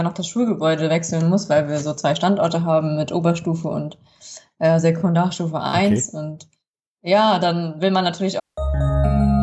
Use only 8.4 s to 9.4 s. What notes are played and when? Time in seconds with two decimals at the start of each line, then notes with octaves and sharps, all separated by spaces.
8.57 C#2 D#5
8.74 C#3
8.80 D#5
8.89 C#2
9.04 G#3 F5
9.20 F5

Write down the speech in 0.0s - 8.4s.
noch das Schulgebäude wechseln muss, weil wir so zwei Standorte haben mit Oberstufe und äh, Sekundarstufe 1 okay. und ja, dann will man natürlich